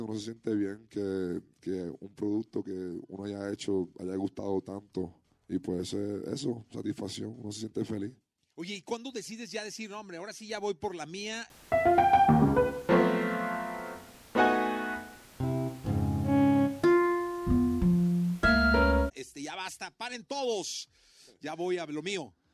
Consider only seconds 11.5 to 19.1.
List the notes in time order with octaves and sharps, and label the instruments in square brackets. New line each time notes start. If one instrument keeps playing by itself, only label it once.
[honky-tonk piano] E5
F4
G5
G5
D#2
C#2
B4
[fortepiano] F3 F#3 A3 B3 C4 F4
A3 B3 D#4 F#4 F#5 G#5
[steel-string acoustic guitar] C3 E4
F2 G#2 C#3
[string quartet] C#4
[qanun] F4
[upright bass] E2 B3
F3
[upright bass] C#2 A3 [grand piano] A#3 G#6 [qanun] E5 [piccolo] F6
[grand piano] C#4 A#4 B4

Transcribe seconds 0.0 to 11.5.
Uno se siente bien que, que un producto que uno haya hecho haya gustado tanto. Y pues eh, eso, satisfacción, uno se siente feliz. Oye, ¿y cuándo decides ya decir, no, hombre, ahora sí ya voy por la mía,